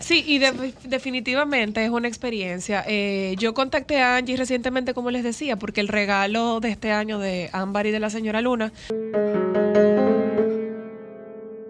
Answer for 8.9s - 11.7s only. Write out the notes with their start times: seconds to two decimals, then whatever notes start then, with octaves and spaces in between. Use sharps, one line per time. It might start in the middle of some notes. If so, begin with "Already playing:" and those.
Already playing: A3
9.14 G#3
9.34 F#3
9.54 G#3
9.75 G#3
9.97 C4
10.07 A3
10.38 A3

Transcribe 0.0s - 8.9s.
Sí, y de- definitivamente es una experiencia. Eh, yo contacté a Angie recientemente, como les decía, porque el regalo de este año de Ámbar y de la señora Luna